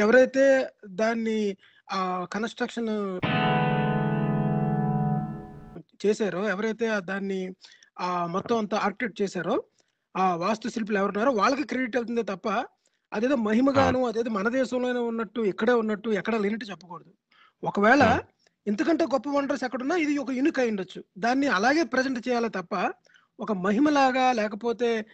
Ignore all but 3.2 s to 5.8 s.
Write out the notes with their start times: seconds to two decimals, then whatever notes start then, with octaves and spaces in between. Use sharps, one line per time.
3.23 D3 E3 G#3 A3 B3